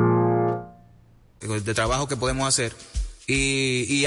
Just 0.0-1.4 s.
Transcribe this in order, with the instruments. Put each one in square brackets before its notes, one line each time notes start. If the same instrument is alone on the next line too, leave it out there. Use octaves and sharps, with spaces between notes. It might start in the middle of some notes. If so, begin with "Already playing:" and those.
Already playing: [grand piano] A#2 F3 G#3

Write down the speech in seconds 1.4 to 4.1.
de trabajo que podemos hacer. Y, y